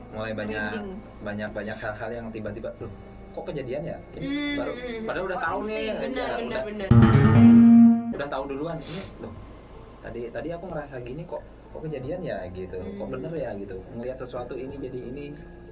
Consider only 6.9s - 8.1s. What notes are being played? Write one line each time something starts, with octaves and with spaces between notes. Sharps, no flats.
A#2
A2
C#3
A2
A#3